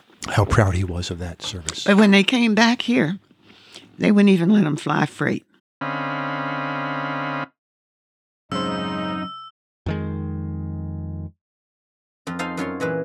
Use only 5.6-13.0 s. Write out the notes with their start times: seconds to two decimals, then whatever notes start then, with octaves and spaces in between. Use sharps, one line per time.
5.81 D3 C4 C#4 D#5 F5 B5
8.52 C#3 F#3 G#3 C4 C#4 D#4 C5 E6
9.86 F2 D#3 G#3
12.27 F2 F4
12.39 D#4 A4 C5 F5 G#5
12.57 F#2 F4 C#5 C6
12.80 A#2 E3 G#3 B4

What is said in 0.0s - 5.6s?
How proud he was of that service. But when they came back here, they wouldn't even let them fly freight.